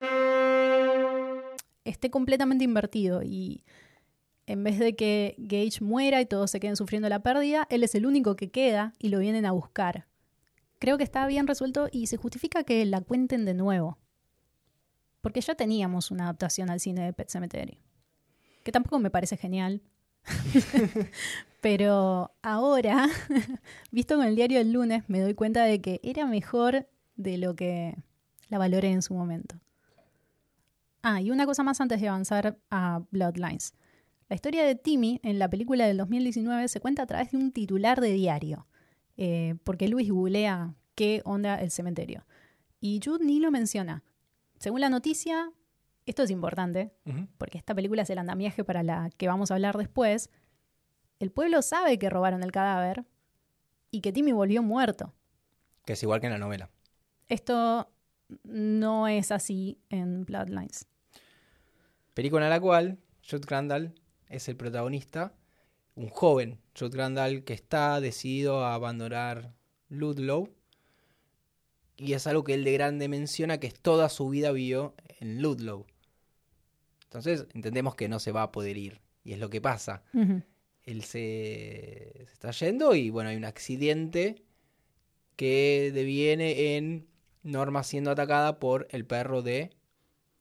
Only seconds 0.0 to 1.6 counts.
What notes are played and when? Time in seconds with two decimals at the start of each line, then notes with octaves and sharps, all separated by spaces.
0.03 C4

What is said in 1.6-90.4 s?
esté completamente invertido y en vez de que Gage muera y todos se queden sufriendo la pérdida, él es el único que queda y lo vienen a buscar. Creo que está bien resuelto y se justifica que la cuenten de nuevo. Porque ya teníamos una adaptación al cine de Pet Cemetery. Que tampoco me parece genial. Pero ahora, visto con el diario del lunes, me doy cuenta de que era mejor de lo que la valoré en su momento. Ah, y una cosa más antes de avanzar a Bloodlines. La historia de Timmy en la película del 2019 se cuenta a través de un titular de diario, eh, porque Luis googlea qué onda el cementerio. Y Jude ni lo menciona. Según la noticia, esto es importante, porque esta película es el andamiaje para la que vamos a hablar después. El pueblo sabe que robaron el cadáver y que Timmy volvió muerto. Que es igual que en la novela. Esto no es así en Bloodlines. Película en la cual Jude Crandall es el protagonista, un joven Jude Crandall que está decidido a abandonar Ludlow. Y es algo que él de grande menciona que toda su vida vivió en Ludlow. Entonces entendemos que no se va a poder ir. Y es lo que pasa. Él se, se, está yendo y bueno, hay un accidente que deviene en Norma siendo atacada por el perro de